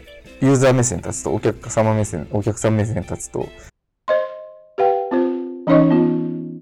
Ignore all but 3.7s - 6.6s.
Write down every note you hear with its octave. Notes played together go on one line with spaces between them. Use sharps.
C5 D#5 C6
G4 B4 F5 G5
C4 F4 C5
E3 C#4 D#4 C#5 D#5 C#6
B3 F4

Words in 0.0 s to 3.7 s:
ユーザー目線立つと、お客様目線、お客さん目線立つと、